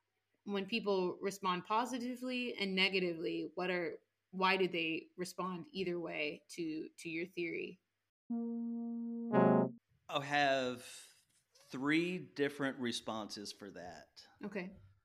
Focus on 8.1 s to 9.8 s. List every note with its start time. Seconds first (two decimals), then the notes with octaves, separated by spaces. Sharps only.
8.30 A#3
9.32 C3 F#3 G#3